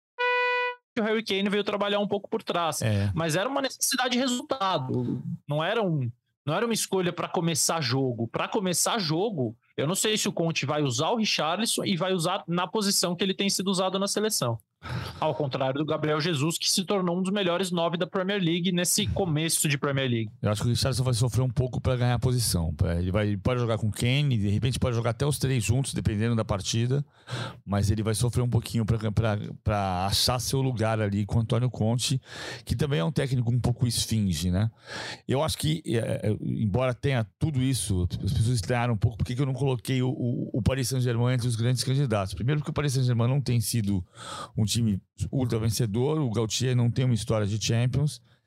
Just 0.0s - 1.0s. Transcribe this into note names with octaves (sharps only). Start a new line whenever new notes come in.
B4